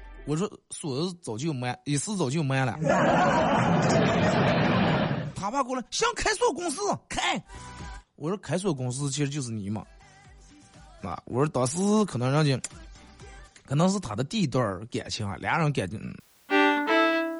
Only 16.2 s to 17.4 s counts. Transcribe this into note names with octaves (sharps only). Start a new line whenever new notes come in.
D4 G4
E4 A4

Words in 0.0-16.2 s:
我说锁子早就没，一时早就没了。他爸过来想开锁公司开，我说开锁公司其实就是你嘛。啊，我说当时可能人家。可能是他的第一段感情啊，俩人感情